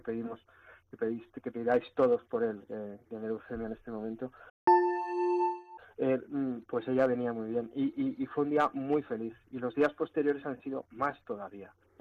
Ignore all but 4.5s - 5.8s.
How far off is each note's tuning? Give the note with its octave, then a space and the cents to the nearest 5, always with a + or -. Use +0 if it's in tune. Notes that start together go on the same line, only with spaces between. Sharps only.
F4 +25 A5 +15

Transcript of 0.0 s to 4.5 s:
pedimos que, pediste, que pidáis todos por él, eh, tiene leucemia en este momento,